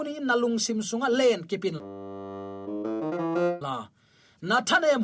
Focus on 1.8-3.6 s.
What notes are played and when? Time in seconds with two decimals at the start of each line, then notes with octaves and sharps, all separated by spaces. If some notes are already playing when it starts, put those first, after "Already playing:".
Already playing: G2
2.66 G#2
2.84 A2
3.01 D#3
3.11 F3
3.18 E3
3.35 F3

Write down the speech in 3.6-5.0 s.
la. Na thanem